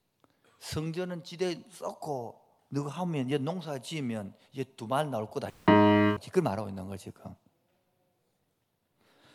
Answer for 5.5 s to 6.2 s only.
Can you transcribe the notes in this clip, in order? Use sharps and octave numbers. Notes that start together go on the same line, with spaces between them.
G#2